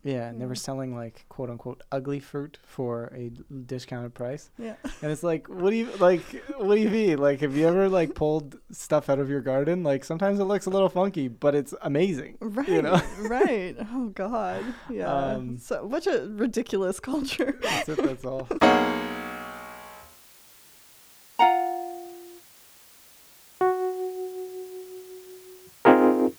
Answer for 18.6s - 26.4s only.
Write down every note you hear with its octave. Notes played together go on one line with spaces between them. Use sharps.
B1 A#3 D#4 G#4 C#5 F#5
F4 F5 F#5 A#5
F#4
C4 D#4 F4 G#4 A#4